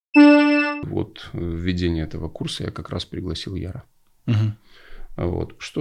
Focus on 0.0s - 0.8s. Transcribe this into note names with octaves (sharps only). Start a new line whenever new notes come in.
D4 E7